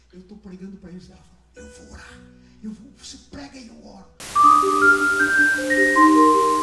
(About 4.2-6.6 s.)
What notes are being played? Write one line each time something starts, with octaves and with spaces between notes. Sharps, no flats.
D6
D4 D#6
G4
G4 F6
D4
D4 G6
D4
C5
A#6
G4
D#4 C6
A#4
G4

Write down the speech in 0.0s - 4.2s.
Eu estou pregando para eles. Ela falou: Eu vou orar. Eu vou, você prega e eu oro.